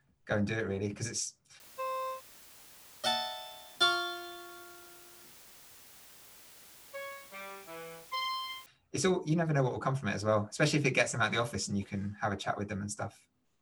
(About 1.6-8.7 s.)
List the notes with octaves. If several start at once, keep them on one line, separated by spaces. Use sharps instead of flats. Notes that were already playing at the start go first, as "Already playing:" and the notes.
C5
D#5 E5 F#5 A5
F4 F5 C#6
C#5
G3
E3
C6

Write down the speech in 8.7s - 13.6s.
it's all you never know what will come from it as well, especially if it gets them out of the office and you can have a chat with them and stuff.